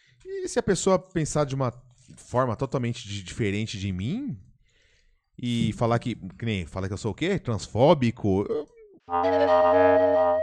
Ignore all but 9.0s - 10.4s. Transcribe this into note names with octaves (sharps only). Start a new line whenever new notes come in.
F2
F#2 E5
D#5
D5
F2 D#5
F2
F#2
F#2
F2